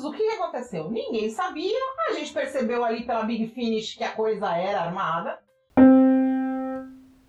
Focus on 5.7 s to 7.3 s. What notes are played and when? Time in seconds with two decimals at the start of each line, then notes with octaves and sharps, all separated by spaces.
5.77 C4